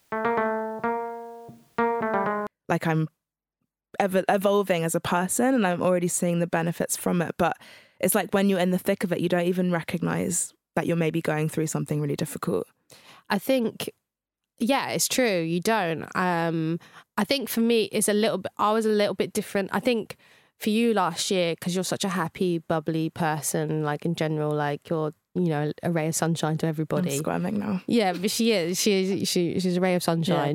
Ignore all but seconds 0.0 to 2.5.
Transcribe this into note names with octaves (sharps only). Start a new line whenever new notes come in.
A3
A#3
A3
A#3
A#3
A3
G3
G#3